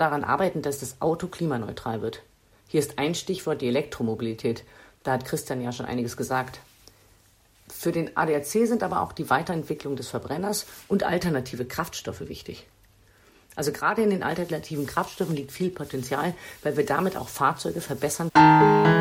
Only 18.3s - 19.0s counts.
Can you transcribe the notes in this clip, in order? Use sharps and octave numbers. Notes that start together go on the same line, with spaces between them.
D#3 A5
G#3
E3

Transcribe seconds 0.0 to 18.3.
daran arbeiten, dass das Auto klimaneutral wird. Hier ist ein Stichwort die Elektromobilität. Da hat Christian ja schon einiges gesagt. Für den ADAC sind aber auch die Weiterentwicklung des Verbrenners und alternative Kraftstoffe wichtig. Also gerade in den alternativen Kraftstoffen liegt viel Potenzial, weil wir damit auch Fahrzeuge verbessern